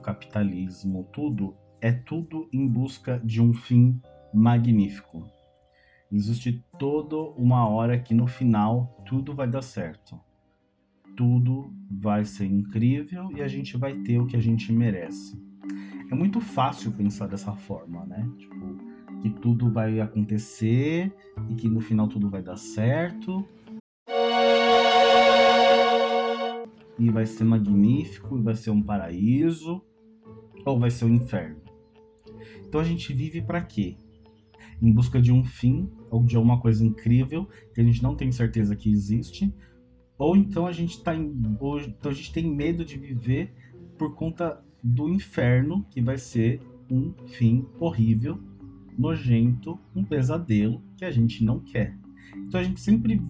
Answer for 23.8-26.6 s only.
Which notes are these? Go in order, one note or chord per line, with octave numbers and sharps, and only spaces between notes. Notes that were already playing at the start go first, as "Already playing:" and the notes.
A#3 C#5 F#5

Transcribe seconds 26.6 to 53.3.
e vai ser magnífico e vai ser um paraíso ou vai ser um inferno. Então a gente vive para quê? em busca de um fim ou de alguma coisa incrível que a gente não tem certeza que existe, ou então a gente tá em, ou, então a gente tem medo de viver por conta do inferno que vai ser um fim horrível, nojento, um pesadelo que a gente não quer. Então a gente sempre